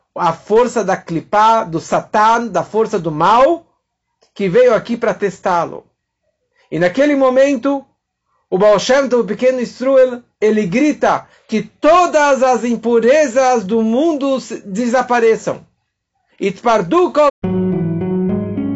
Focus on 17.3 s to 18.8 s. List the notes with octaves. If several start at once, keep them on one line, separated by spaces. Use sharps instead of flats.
G#2 F#3
E3
F#3
G#2 G#3
C#4